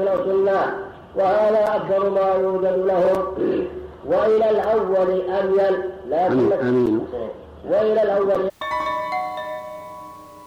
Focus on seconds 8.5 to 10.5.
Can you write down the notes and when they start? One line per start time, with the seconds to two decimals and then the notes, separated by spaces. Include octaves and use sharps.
8.61 D#5 C#6
8.71 B5
8.80 C#6
8.86 D#5
9.12 F#5
9.37 D#5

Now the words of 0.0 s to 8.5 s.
أو سنة وهذا أكثر ما يوجد لهم. وإلى الأول أميل لكن أمين وإلى الأول